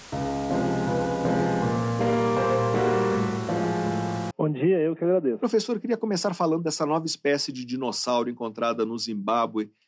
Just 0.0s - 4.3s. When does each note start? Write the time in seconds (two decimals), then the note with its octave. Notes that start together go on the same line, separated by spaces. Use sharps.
0.12 C#2
0.49 C3 F3 G#3
0.86 C#2 B4
1.24 C3 F3 G#3
1.62 A#2
1.99 G3 A#3
2.36 A#2 C5
2.74 G3 A#3 F#4
3.11 A2
3.49 F3 G#3
3.86 A2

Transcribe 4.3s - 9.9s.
Bom dia, eu que agradeço. Professor, queria começar falando dessa nova espécie de dinossauro encontrada no Zimbábue.